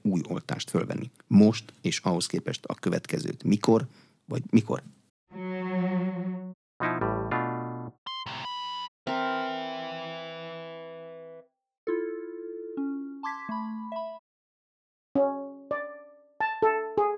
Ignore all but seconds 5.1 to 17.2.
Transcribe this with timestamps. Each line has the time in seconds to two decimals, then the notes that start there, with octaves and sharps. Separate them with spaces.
5.33 F#3
6.80 B2 F3 D#4 E4
7.01 A1 A2 G3
7.31 B2 A3 D4 F4
8.07 C6
8.26 A2 C3
8.45 E2 B5
9.07 C4 A#4 B4 E5
11.87 E4 F4 A4
12.77 C#4
13.23 A5 C6 D6 G#6 B6
13.49 A3 B5
13.92 E5 B5
15.15 C#4
15.71 D5
16.41 A5
16.62 A4
16.98 G#4